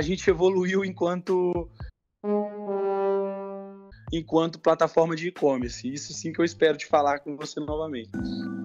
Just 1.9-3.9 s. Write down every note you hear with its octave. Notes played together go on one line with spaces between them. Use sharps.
G#3
G3